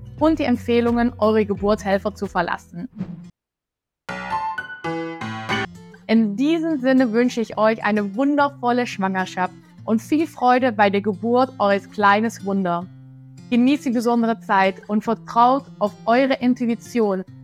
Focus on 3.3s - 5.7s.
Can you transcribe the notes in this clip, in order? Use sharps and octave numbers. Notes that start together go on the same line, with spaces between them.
B1
A5 C6
F#6
E3
A2
C#2 A2 G4 A6 C#7 F#7